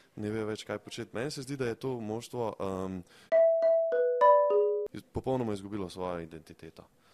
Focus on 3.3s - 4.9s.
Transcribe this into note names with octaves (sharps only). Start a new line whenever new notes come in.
E5
E5
B4
D5 B5
G#4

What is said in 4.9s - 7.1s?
popolnoma izgubilo svojo identiteto